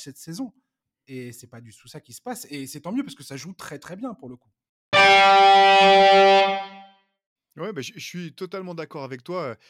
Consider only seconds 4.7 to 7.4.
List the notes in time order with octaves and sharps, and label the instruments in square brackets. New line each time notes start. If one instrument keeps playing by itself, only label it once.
[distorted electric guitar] D5 G5